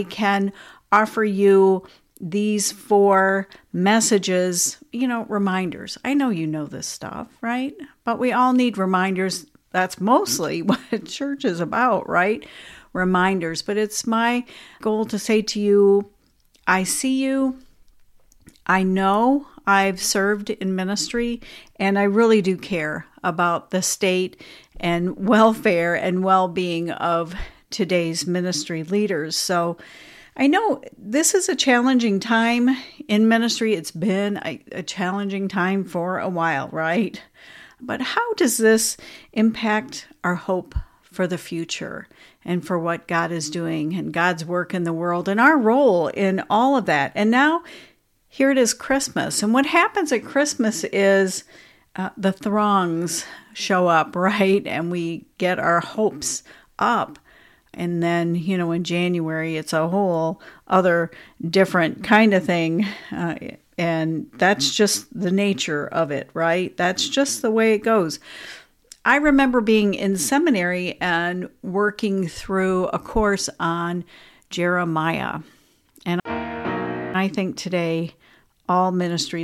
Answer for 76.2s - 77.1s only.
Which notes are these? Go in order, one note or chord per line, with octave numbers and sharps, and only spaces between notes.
D#2 D#3 A#3 E4 A#4
B1 B2 F#3 A#3 D#4